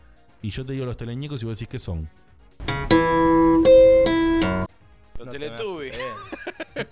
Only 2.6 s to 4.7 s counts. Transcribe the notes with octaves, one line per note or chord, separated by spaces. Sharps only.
C#3
E3
C5
E4
F#2